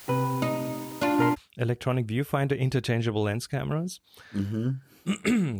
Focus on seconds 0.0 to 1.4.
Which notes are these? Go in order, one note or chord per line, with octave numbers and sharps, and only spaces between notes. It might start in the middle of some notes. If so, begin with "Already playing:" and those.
C3 B4
D#4
D4 F4
B2 A#4 C6